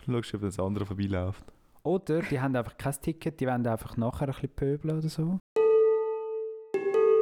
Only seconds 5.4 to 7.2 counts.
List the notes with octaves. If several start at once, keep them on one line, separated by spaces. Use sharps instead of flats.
A4
G4
A4